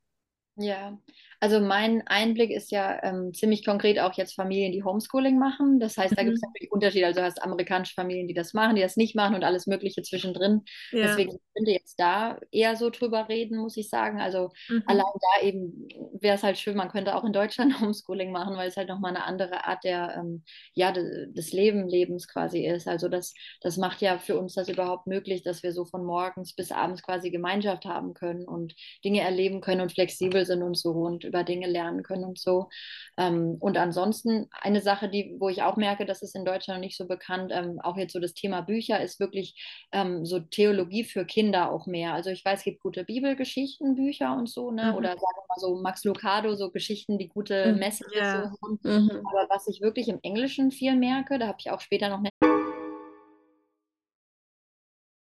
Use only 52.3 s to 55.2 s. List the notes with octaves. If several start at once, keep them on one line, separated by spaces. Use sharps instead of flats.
D#4 G#4 B4 A5 C#6 D6